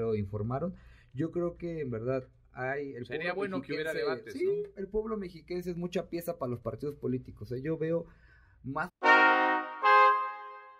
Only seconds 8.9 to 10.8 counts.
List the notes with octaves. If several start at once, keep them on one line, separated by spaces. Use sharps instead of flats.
C4 D#4 F#4 A#4
G#4 C5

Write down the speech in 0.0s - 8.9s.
lo informaron. Yo creo que en verdad hay... El Sería bueno que hubiera debates, Sí, ¿no? el pueblo mexiquense es mucha pieza para los partidos políticos. eh. Yo veo más